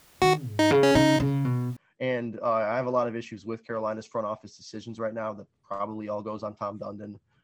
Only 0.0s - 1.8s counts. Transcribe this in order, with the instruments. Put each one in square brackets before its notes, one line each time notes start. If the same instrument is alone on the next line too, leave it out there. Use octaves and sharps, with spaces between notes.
[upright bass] D#3 [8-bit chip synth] F#4
[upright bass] G#2
[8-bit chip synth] D#4
[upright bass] C#3
[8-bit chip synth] C#4
[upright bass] C#3 [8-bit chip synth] D#4
[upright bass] C#3
B2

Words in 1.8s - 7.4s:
And uh, I have a lot of issues with Carolina's front office decisions right now. That probably all goes on Tom Dundon.